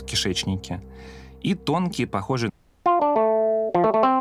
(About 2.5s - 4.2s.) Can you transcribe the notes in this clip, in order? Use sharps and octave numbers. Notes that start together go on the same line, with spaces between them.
F4
D4
A3
F3
A3
A3
C4